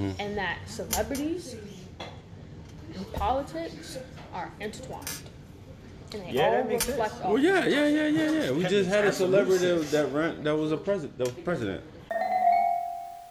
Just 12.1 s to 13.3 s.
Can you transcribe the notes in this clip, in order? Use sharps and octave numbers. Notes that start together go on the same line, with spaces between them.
E5
F#5
F#5
F5
G5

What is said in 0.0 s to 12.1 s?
and that celebrities and politics are intertwined. And they Yeah, all that makes reflect sense. Well, yeah, yeah, yeah, yeah, yeah. We just had a celebrity that, that ran that was a president. That was president.